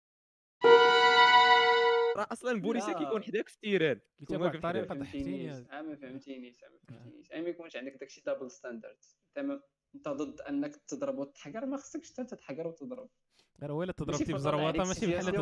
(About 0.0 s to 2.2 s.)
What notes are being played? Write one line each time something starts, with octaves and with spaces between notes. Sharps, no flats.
A#4 F#5 B5